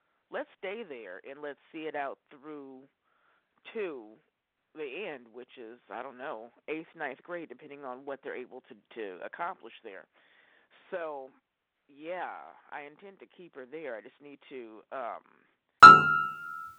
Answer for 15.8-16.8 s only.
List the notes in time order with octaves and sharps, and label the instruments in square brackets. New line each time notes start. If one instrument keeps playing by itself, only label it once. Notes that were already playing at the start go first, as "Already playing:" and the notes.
[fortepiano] E6 F6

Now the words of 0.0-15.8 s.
let's stay there and let's see it out through to the end, which is I don't know eighth, ninth grade, depending on what they're able to to accomplish there. So yeah, I intend to keep her there. I just need to um